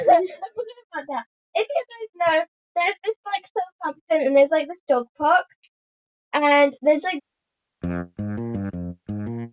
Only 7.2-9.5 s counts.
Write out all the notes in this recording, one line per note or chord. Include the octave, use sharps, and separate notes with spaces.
F2
G#2
A#2
G2
F2
G#2
A#2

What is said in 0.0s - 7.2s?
forgot about that. If you guys know, there's this like Southampton and there's like this dog park, and there's like